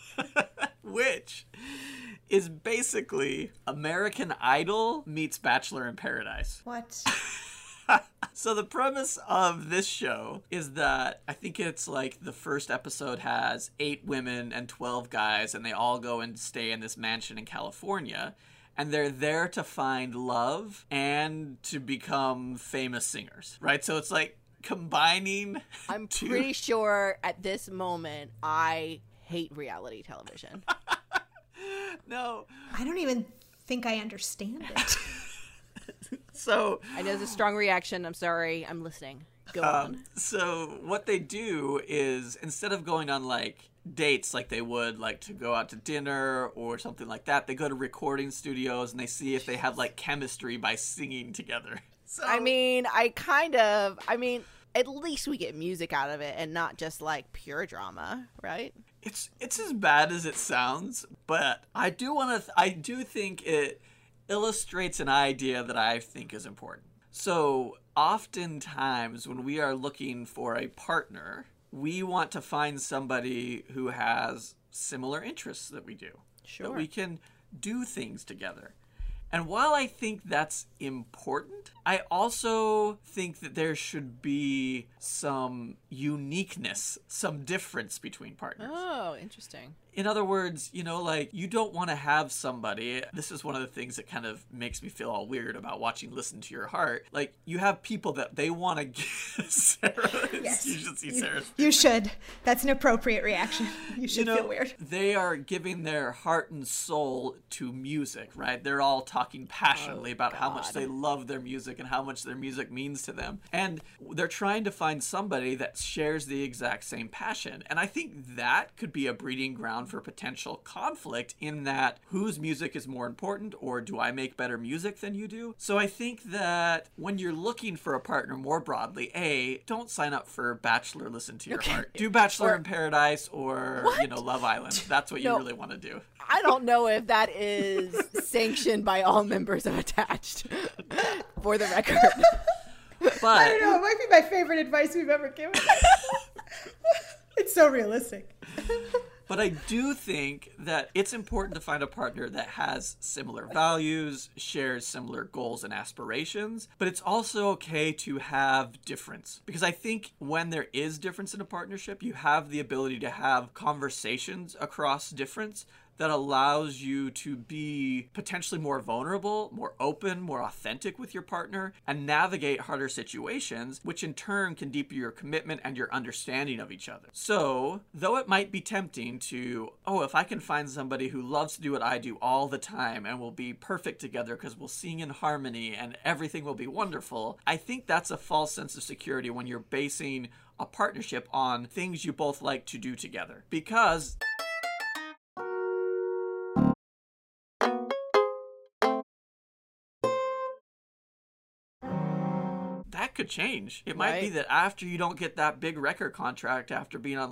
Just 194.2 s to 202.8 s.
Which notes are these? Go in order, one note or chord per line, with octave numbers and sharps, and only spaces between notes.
A5
E5
F5
A5
D#4
F#4 A#4
D1 A#3 C4
A#3 B3 F#4
C#5
G#4 C5
A3 C4
C5
D#3 F#3 G3 C4